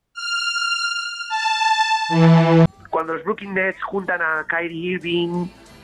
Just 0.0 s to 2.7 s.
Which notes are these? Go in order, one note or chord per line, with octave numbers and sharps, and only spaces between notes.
F6
A5
E3